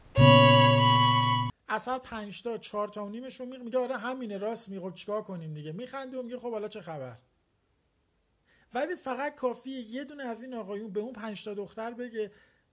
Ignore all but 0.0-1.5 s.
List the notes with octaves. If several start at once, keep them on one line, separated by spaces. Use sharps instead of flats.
A#2 C#3 B3 C#5 B5
B5 C#6